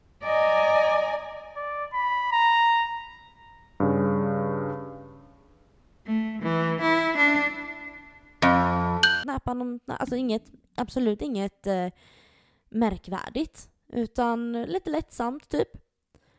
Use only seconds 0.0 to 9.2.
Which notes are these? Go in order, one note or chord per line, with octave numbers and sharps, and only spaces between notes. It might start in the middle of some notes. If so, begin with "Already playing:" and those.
D5 D#5 G#5 A#5
D5
B5
A#5
G2 C#3
A3
E3
E4
D4
F2
F#6 G6 F#7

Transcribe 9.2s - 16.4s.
Snappa någon, alltså inget, absolut inget eh, märkvärdigt. Utan lite lättsamt typ.